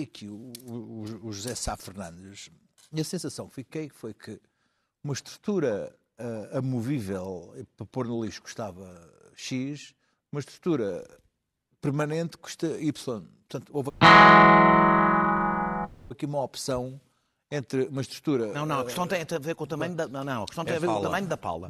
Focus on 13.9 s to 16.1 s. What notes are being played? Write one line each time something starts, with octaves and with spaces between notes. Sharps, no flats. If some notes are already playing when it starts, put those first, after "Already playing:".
E3 F#3 G#3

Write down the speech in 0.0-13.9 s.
aqui o, o- o José Sá Fernandes e a sensação que fiquei foi que uma estrutura ah, amovível para pôr no lixo custava X, uma estrutura permanente custa Y. Portanto, houve